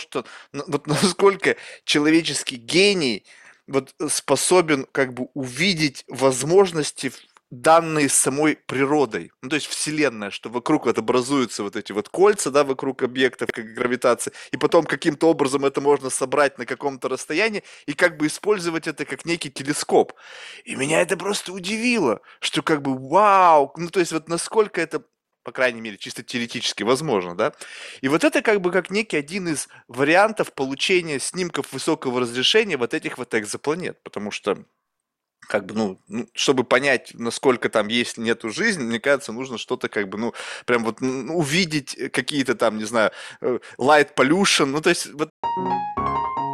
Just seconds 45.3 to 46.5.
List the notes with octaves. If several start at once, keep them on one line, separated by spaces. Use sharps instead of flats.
A#5
C3 F#3
A#5
G#5
C#2 C#6
C6
A#5
C6
C#3 A#5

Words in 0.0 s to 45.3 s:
что вот насколько человеческий гений вот способен как бы увидеть возможности данные самой природой, ну, то есть Вселенная, что вокруг вот образуются вот эти вот кольца, да, вокруг объектов, как гравитация, и потом каким-то образом это можно собрать на каком-то расстоянии и как бы использовать это как некий телескоп. И меня это просто удивило, что как бы вау, ну, то есть вот насколько это по крайней мере, чисто теоретически возможно, да. И вот это как бы как некий один из вариантов получения снимков высокого разрешения вот этих вот экзопланет, потому что как бы, ну, ну, чтобы понять, насколько там есть, нету жизни, мне кажется, нужно что-то как бы, ну, прям вот ну, увидеть какие-то там, не знаю, э, light pollution, ну, то есть вот,